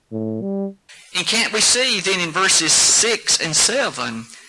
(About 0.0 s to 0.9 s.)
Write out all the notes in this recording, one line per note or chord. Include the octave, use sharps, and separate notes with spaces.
A2
G3